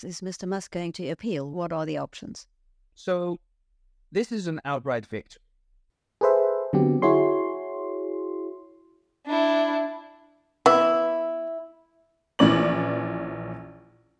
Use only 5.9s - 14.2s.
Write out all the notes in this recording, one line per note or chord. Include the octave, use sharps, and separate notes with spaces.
G#4 A4 B4 C5 E5
D3 F#3 B3 C4 G4
E4 F#4 G#4 C#5 C6
D4 E4
E3 B3 E4
A#1 E3 C#4 D5 F#7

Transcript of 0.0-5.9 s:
Is Mr. Musk going to appeal? What are the options? So, this is an outright victory,